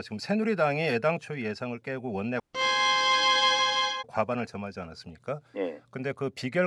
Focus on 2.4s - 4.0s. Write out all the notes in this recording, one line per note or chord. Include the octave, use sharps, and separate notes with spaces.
C5 G#5